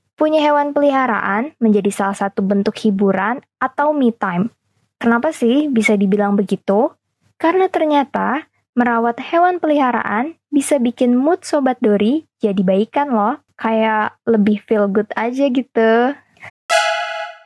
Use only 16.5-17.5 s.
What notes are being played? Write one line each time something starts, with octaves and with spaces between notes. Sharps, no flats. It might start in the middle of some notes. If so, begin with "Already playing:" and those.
E5 F5 G#5 F#6